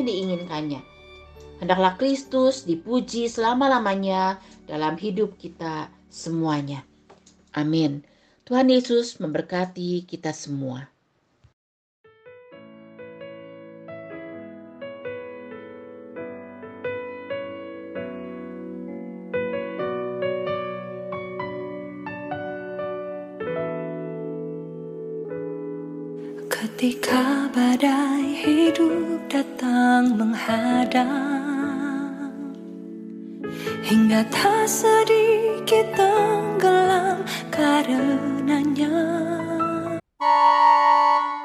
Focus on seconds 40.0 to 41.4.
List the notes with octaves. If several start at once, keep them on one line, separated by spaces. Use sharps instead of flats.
D4 A#5 B5 C#6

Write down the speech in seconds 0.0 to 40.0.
diinginkannya. Hendaklah Kristus dipuji selama-lamanya dalam hidup kita semuanya. Amin. Tuhan Yesus memberkati kita semua. Ketika badai hidup datang menghadang Hingga tak sedikit tenggelam karenanya.